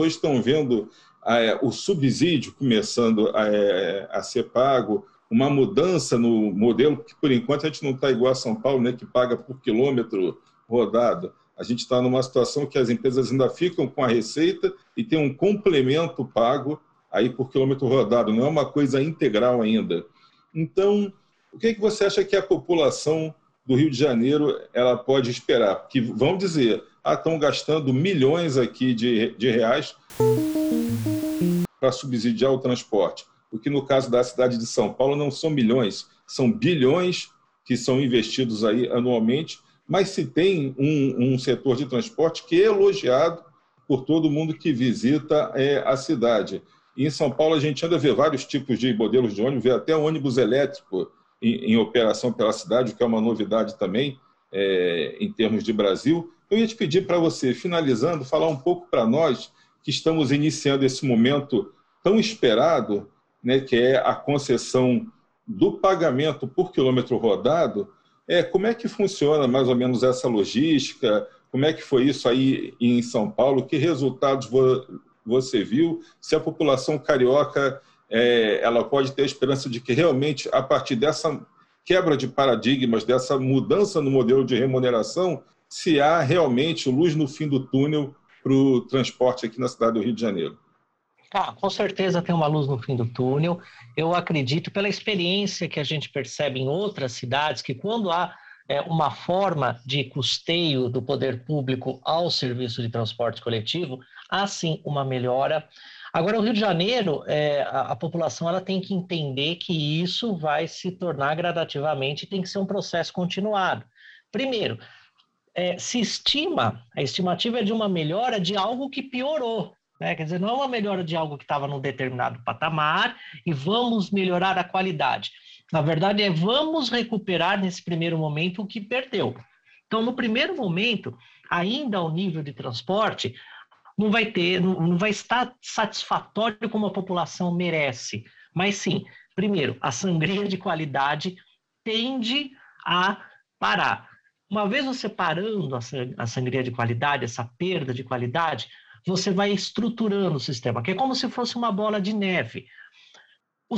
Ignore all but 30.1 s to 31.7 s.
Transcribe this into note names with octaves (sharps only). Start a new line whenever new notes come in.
B2 A4
D#4
D#4
A#3
A2
D#4
D#4
F3